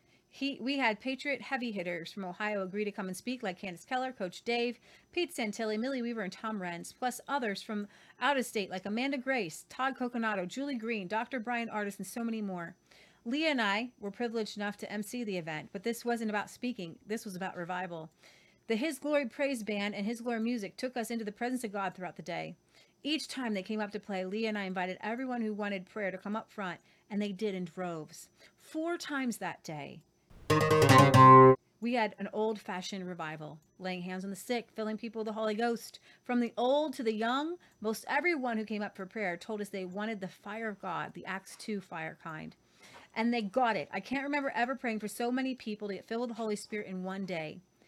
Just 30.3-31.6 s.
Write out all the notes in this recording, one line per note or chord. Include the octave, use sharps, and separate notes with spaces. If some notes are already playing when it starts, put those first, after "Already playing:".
D#3
D#3
D#3
C#3
C3
C#3
C3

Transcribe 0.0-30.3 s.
He, we had Patriot heavy hitters from Ohio agree to come and speak, like Candice Keller, Coach Dave, Pete Santilli, Millie Weaver, and Tom Renz, plus others from out of state, like Amanda Grace, Todd Coconato, Julie Green, Dr. Bryan Ardis, and so many more. Leah and I were privileged enough to MC the event, but this wasn't about speaking. This was about revival. The His Glory Praise Band and His Glory music took us into the presence of God throughout the day. Each time they came up to play, Leah and I invited everyone who wanted prayer to come up front, and they did in droves. Four times that day,